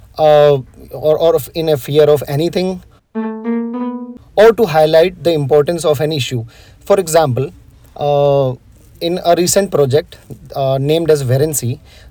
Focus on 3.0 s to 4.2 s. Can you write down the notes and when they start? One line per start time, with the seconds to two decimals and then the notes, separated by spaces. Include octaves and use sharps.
3.15 A3
3.44 A#3
3.74 B3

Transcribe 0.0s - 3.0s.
uh, or, or in a fear of anything